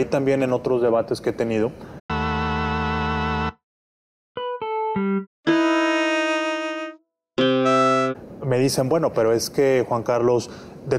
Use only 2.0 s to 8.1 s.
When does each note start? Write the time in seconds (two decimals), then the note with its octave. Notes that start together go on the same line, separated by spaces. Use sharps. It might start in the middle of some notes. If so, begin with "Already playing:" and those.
2.10 D#2 A3 F#5 B5 E6
4.37 B4
4.62 A4
4.96 G3
5.47 D#4 E4 B4
7.38 C3 G5
7.65 E5